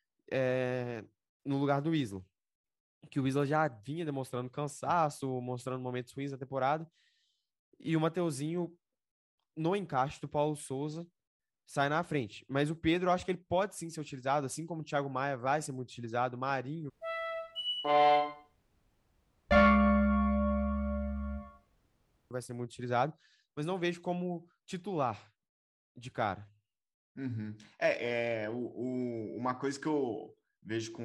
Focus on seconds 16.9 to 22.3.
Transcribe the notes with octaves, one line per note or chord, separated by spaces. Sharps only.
E5
F#7
D3 C6
C#2 G#3 D5 F5 C#6